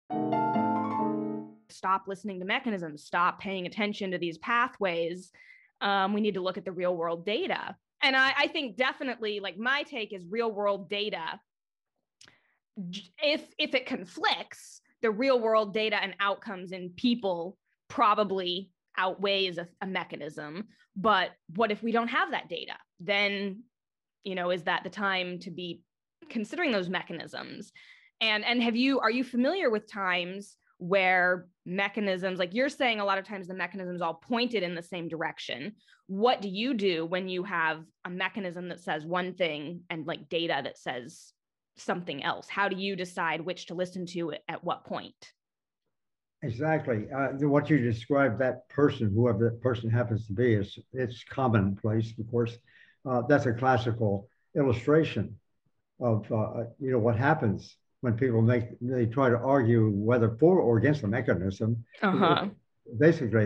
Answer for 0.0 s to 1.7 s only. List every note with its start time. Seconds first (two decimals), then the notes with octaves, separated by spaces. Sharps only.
0.10 C3 D#3 A3 D#4 D#5 F#5
0.32 F5 A5
0.54 A2 A3 C4 D#4 F5 A5
0.76 C6
0.84 C#6
0.91 A5 C6
0.99 C#3 A3 D#4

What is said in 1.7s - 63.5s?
stop listening to mechanisms stop paying attention to these pathways. Um, we need to look at the real world data. And I, I think definitely like my take is real world data if if it conflicts the real world data and outcomes in people probably outweighs a, a mechanism. But what if we don't have that data? Then you know is that the time to be considering those mechanisms and and have you are you familiar with times where mechanisms like you're saying a lot of times the mechanisms all pointed in the same direction. What do you do when you have a mechanism that says one thing and like data that says something else? How do you decide which to listen to at what point? Exactly. Uh, what you described that person whoever that person happens to be is it's commonplace of course. Uh, that's a classical illustration of uh, you know what happens when people make they try to argue whether for or against the mechanism. Uh-huh. Basically,